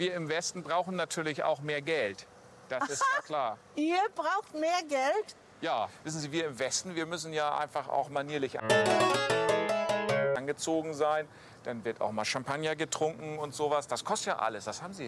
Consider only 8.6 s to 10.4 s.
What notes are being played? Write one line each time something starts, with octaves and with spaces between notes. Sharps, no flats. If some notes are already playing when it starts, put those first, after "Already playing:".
Already playing: A2
G#3 A4
E4 F#4
F#4
C#4 G#4
E3 A4
G#3
E4
G#3
C#3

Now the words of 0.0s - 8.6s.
wir im Westen brauchen natürlich auch mehr Geld. Das ist ja klar. Ihr braucht mehr Geld? Ja, wissen Sie, wir im Westen, wir müssen ja einfach auch manierlich